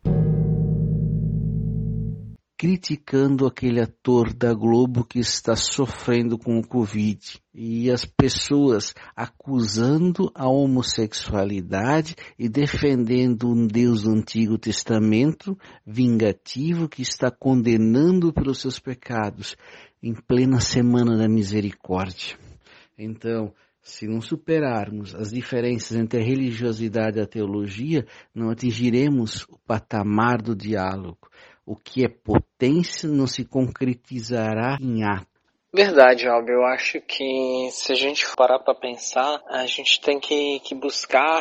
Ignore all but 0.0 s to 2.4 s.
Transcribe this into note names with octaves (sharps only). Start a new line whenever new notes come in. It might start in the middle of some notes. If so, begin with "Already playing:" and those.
A1 D#3 F#3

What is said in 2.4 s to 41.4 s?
criticando aquele ator da Globo que está sofrendo com o Covid e as pessoas acusando a homossexualidade e defendendo um Deus do Antigo Testamento vingativo que está condenando pelos seus pecados em plena semana da misericórdia. Então, se não superarmos as diferenças entre a religiosidade e a teologia, não atingiremos o patamar do diálogo o que é potência não se concretizará em ato. Verdade, Alba. Eu acho que se a gente parar para pensar, a gente tem que, que buscar